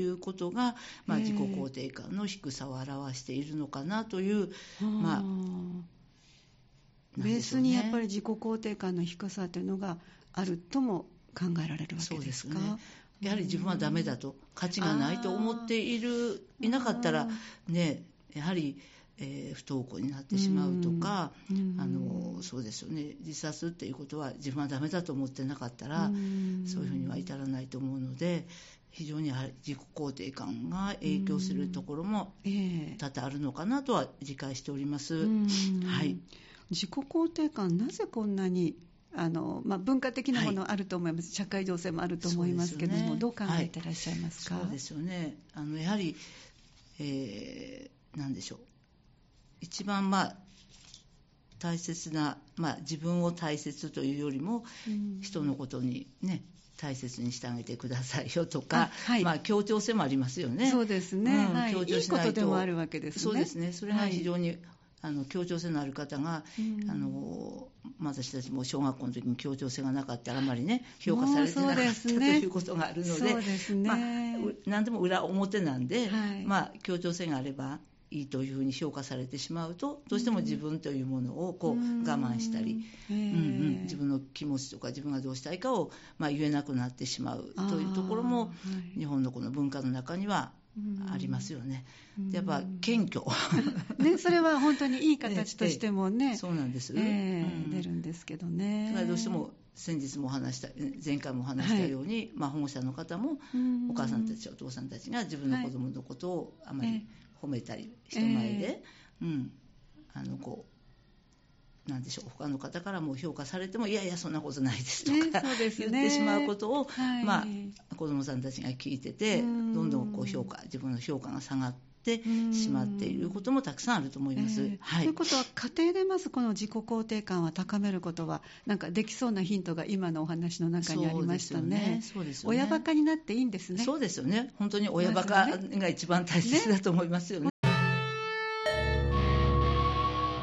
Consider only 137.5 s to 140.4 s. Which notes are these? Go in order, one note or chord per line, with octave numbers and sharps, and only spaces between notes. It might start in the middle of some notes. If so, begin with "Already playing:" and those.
C3 F3 A4
C#2 A2 D#5
C2 G#3 C#6
B1 B2